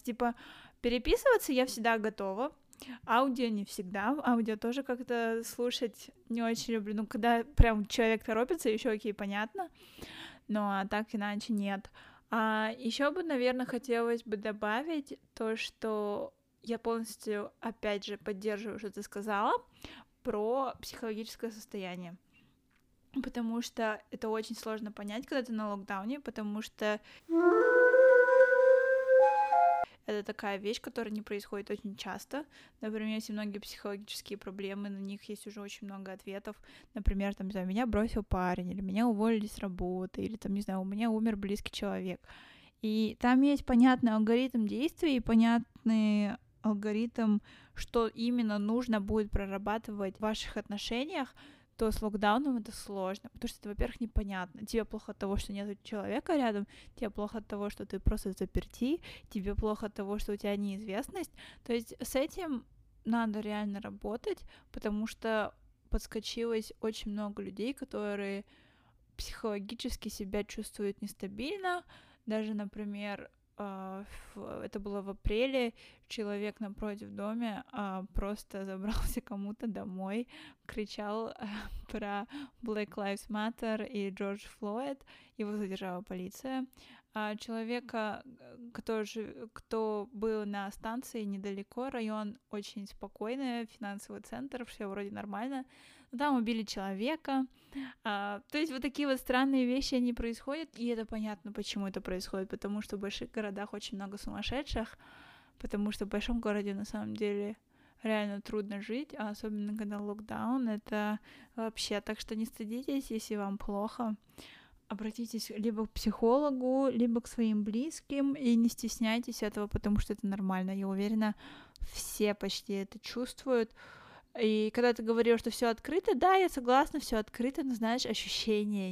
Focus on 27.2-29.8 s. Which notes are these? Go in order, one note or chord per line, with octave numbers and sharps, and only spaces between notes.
E4
F4
A4
B4
C5
B4
C5
B4
C5
G#5
F5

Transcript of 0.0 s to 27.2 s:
Типа, переписываться я всегда готова. Аудио не всегда. Аудио тоже как-то слушать не очень люблю. Ну, когда прям человек торопится, еще окей, понятно. Но так иначе нет. А еще бы, наверное, хотелось бы добавить то, что я полностью, опять же, поддерживаю, что ты сказала про психологическое состояние. Потому что это очень сложно понять, когда ты на локдауне, потому что